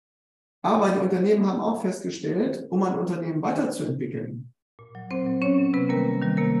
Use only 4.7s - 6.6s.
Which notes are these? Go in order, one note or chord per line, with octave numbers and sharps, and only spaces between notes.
A#2
F#3
A#2 C4 C5
F#3
A#2 C#4 C#5
F#3
C3 B3 B4
D#3 G3 A#3 A#4
C3
D#3 G3
C3 A#3 A#4